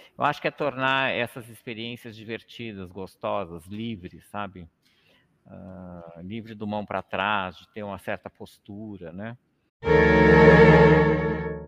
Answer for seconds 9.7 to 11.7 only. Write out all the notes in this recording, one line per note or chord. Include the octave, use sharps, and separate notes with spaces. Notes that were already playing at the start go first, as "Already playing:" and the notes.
D2 D#3 F3 A4 A#4 C#5